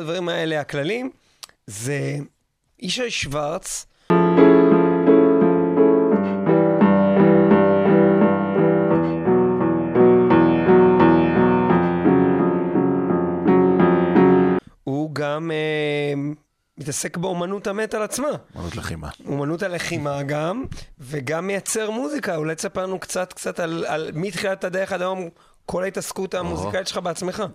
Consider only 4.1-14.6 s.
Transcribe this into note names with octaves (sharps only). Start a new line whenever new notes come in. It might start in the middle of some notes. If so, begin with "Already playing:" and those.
Already playing: F3 A3 C#4 E4 G#4
A3 C#4 E4 G#4
F3
A3 C#4 E4 G#4
F3
A3 C#4 E4 G#4
G2
E3 G3
G2
E3 G3
G2
E3 G3
G2
E3 G3
E2
B2 F#3
E2
B2 F#3
E2
B2 F#3
E2
B2 F#3
F2
C#3 F#3
F2
C#3 F#3
F2
C#3 F#3
F2
C#3 F#3